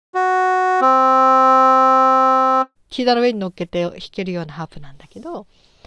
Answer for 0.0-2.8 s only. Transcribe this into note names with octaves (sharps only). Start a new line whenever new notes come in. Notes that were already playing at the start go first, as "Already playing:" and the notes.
F#4
C4